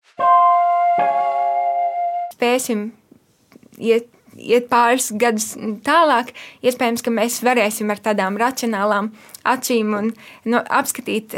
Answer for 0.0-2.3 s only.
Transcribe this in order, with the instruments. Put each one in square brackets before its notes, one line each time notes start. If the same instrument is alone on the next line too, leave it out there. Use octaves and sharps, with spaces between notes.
[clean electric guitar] C5 [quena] F5
[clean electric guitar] G4 C#5 G#5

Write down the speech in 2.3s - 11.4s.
spēsim iet, iet pāris gadus tālāk, iespējams, ka mēs varēsim ar tādām racionālām acīm un no, apskatīt